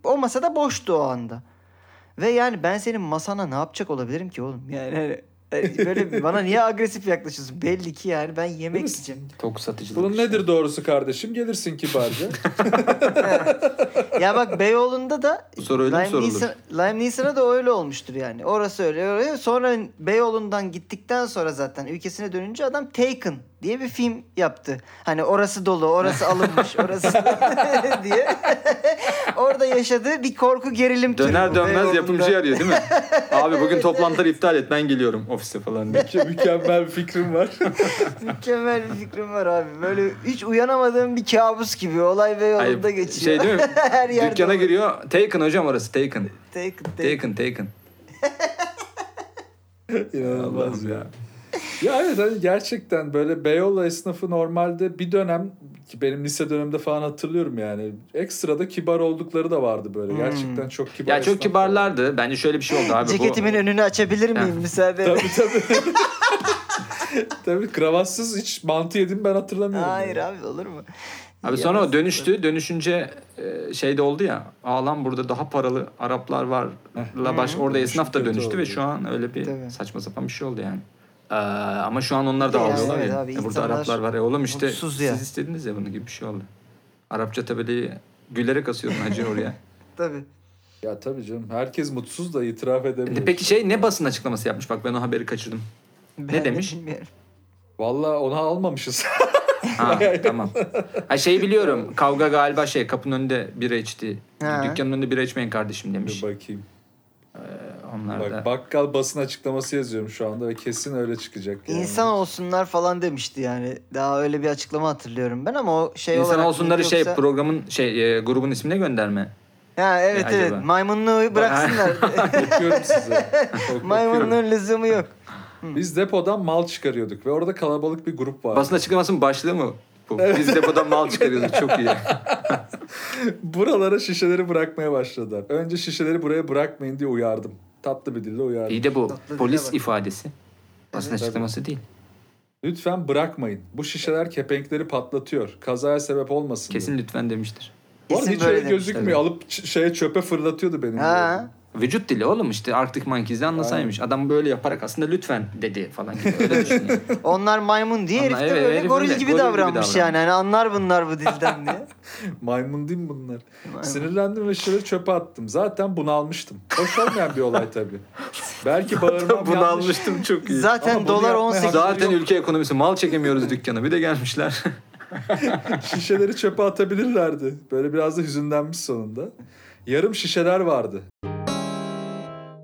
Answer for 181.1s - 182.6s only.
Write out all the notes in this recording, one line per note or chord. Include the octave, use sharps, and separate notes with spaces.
G2 D#3 G4 G#4
G3 C4 C#4 E4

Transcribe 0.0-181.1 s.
O masada boştu o anda. Ve yani ben senin masana ne yapacak olabilirim ki oğlum? Yani hani, böyle bana niye agresif yaklaşıyorsun? Belli ki yani ben yemek yiyeceğim. Tok satıcılık. Bunun işte. nedir doğrusu kardeşim? Gelirsin kibarca. ya bak Beyoğlu'nda da Bu soru öyle Lime sorulur? Neeson- Lime Neeson'a da öyle olmuştur yani. Orası öyle, öyle. Sonra Beyoğlu'ndan gittikten sonra zaten ülkesine dönünce adam Taken diye bir film yaptı. Hani orası dolu, orası alınmış, orası diye. Orada yaşadığı bir korku gerilim türü Döner dönmez yapımcı arıyor değil mi? Abi bugün toplantıları iptal et ben geliyorum ofise falan diye. Mükemmel- bir fikrim var. Mükemmel bir fikrim var abi. Böyle hiç uyanamadığım bir kabus gibi. Olay Beyoğlu'nda Hayır, geçiyor. Şey değil mi? Her yerde Dükkana olur. giriyor. Taken hocam orası Taken. Taken, Taken. Taken Taken. İnanılmaz ya. Ya evet hani gerçekten böyle Beyoğlu esnafı normalde bir dönem ki benim lise döneminde falan hatırlıyorum yani. Ekstra da kibar oldukları da vardı böyle. Hmm. Gerçekten çok kibar. Ya çok kibarlardı. Bence şöyle bir şey oldu abi. Ceketimin bu... önünü açabilir miyim müsaade? Tabii tabii. tabii kravatsız hiç mantı yedim ben hatırlamıyorum. Hayır yani. abi olur mu? Abi sonra o dönüştü. Dönüşünce e, şey de oldu ya. Aa lan burada daha paralı Araplar var. La baş orada Dönüşüm esnaf da dönüştü ve şu an öyle bir Tabii. saçma sapan bir şey oldu yani. Ee, ama şu an onlar da Yani alıyorlar evet ya. abi, E, burada Araplar var ya. Oğlum işte siz ya. istediniz ya bunu gibi bir şey oldu. Arapça tabeleyi gülerek asıyordun hacı oraya. Tabii. Ya tabii canım. Herkes mutsuz da itiraf edemiyor. Peki şey ne basın açıklaması yapmış? Bak ben o haberi kaçırdım. Ben de demiş? bilmiyorum. Vallahi onu almamışız. Ha tamam. Ha şey biliyorum. Kavga galiba şey kapının önünde bira içti. Ha. Dükkanın önünde bira içmeyin kardeşim demiş. Dur bakayım. Onlar da. Bak bakkal basın açıklaması yazıyorum şu anda ve kesin öyle çıkacak. Yani. İnsan olsunlar falan demişti yani. Daha öyle bir açıklama hatırlıyorum ben ama o şey İnsan olarak olsunları şey yoksa- programın şey e, grubun ismine gönderme. Ha evet Ne evet. acaba? Maymunluğu bıraksınlar. Okuyorum size. Maymunluğun lüzumu yok. Biz depodan mal çıkarıyorduk ve orada kalabalık bir grup vardı. Basın açıklamasının başlığı mı? Bu. Biz de buradan mal çıkarıyoruz. Çok iyi. Buralara şişeleri bırakmaya başladılar. Önce şişeleri buraya bırakmayın diye uyardım. Tatlı bir dille uyardım. İyi de bu Tatlı dile polis bak. ifadesi. Basın Evet. açıklaması değil. Lütfen bırakmayın. Bu şişeler kepenkleri patlatıyor. Kazaya sebep olmasın. Kesin lütfen demiştir. Bu arada hiç öyle böyle demiş, gözükmüyor. Alıp ç- şeye çöpe fırlatıyordu benim. Ha. Vücut dili oğlum işte Arctic Monkeys'de anlasaymış. Adam böyle yaparak aslında lütfen dedi falan gibi. Öyle düşünüyor. Onlar maymun diye herif de evet, böyle goril gibi goril gibi davranmış davranmış. yani. Hani anlar bunlar bu dilden diye. Maymun değil mi bunlar? Sinirlendim ve şişeleri çöpe attım. Zaten bunalmıştım. Hoş olmayan bir olay tabii. Belki bağırmam Bunu yanlış. almıştım çok iyi. Zaten Ama bunu dolar yapmaya 18 hakkı Zaten yok. ülke ekonomisi mal çekemiyoruz dükkana. Bir de gelmişler. Şişeleri çöpe atabilirlerdi. Böyle biraz da hüzünlenmiş sonunda. Yarım şişeler vardı.